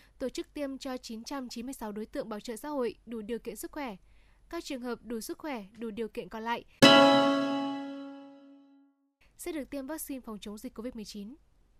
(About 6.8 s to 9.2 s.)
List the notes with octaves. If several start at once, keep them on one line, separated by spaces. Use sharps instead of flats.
C#4 E5 B5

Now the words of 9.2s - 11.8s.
sẽ được tiêm vaccine phòng chống dịch COVID-19.